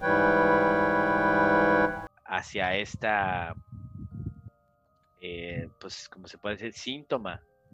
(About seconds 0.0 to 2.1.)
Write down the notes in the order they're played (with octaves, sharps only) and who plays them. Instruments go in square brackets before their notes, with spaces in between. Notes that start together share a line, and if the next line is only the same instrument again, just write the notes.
[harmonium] G#2 E3 G3 B4 C#5 G5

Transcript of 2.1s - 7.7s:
hacia esta, eh, pues como se puede decir, síntoma